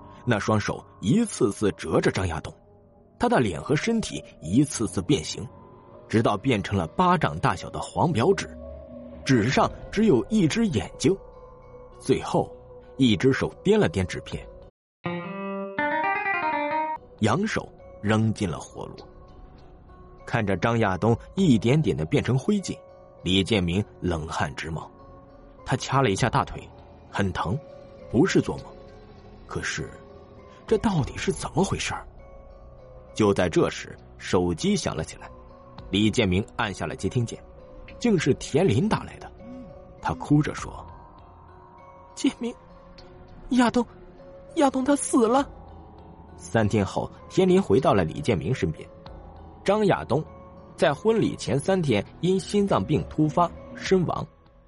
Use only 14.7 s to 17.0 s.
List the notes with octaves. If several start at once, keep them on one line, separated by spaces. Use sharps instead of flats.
F3
G3
D4
D#4
G4
G#4
G4
F4
D#4
D4
D#4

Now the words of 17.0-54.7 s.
扬手扔进了火炉。看着张亚东一点点的变成灰烬，李建明冷汗直冒，他掐了一下大腿，很疼。不是做梦，可是，这到底是怎么回事就在这时，手机响了起来，李建明按下了接听键，竟是田林打来的。他哭着说：“建明，亚东，亚东他死了。”三天后，田林回到了李建明身边。张亚东在婚礼前三天因心脏病突发身亡，